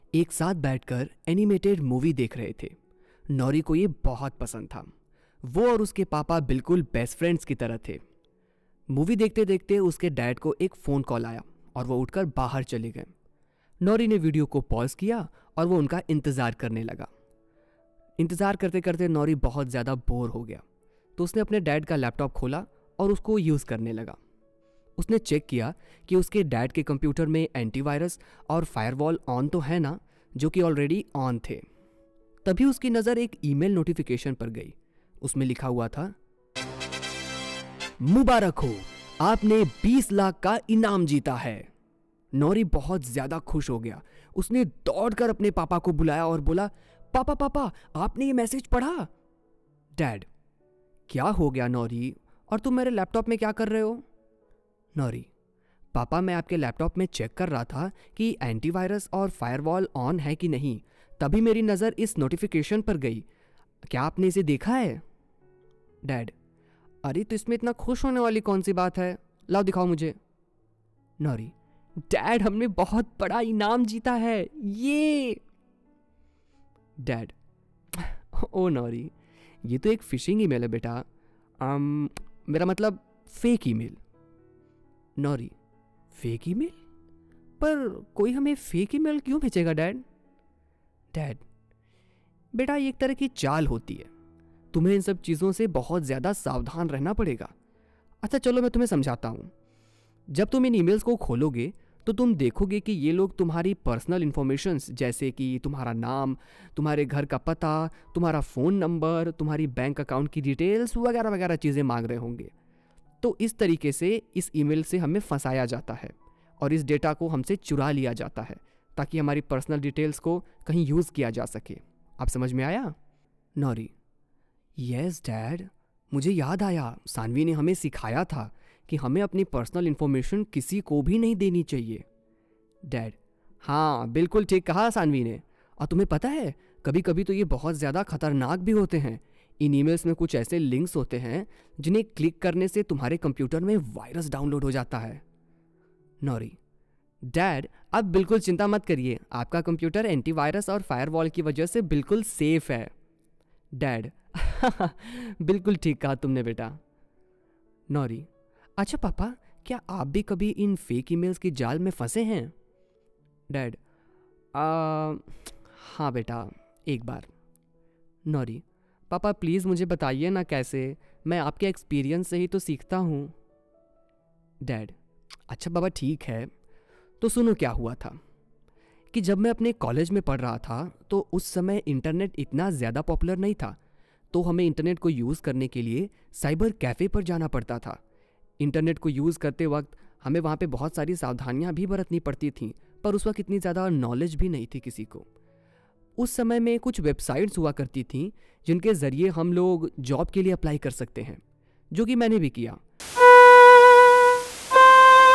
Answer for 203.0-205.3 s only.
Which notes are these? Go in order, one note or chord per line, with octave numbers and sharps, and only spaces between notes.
B4
C5